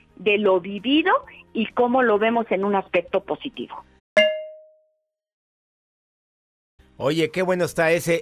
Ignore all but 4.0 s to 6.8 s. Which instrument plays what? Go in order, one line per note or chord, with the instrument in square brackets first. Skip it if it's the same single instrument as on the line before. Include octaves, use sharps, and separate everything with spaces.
[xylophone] D#5 C7 F7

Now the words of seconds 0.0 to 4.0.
de lo vivido y cómo lo vemos en un aspecto positivo.